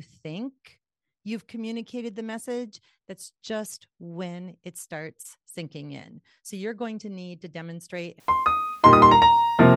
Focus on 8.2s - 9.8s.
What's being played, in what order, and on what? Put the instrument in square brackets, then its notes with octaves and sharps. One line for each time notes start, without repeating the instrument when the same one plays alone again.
[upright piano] C6
D#6
A#2 G3 A#3 D#4 C6
D#6
C6
A#5
A#5
C3 F3 A#3